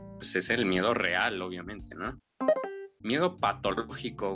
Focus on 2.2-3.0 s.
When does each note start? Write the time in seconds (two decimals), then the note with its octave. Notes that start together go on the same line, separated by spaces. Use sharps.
2.41 C4
2.48 D#5
2.56 C5
2.64 G4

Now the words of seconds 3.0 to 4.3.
Miedo patológico.